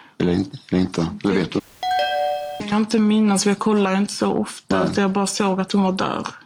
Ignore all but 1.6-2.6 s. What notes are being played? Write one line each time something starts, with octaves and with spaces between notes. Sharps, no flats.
F#5
G6
D5